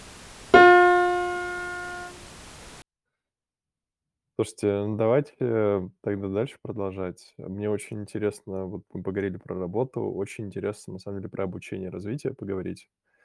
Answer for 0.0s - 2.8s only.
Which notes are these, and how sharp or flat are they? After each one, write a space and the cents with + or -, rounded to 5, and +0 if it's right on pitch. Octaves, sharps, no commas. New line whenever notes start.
F4 +30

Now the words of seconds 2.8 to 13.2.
Слушайте, ну давайте тогда дальше продолжать. Мне очень интересно, вот мы поговорили про работу, очень интересно, на самом деле, про обучение и развитие поговорить.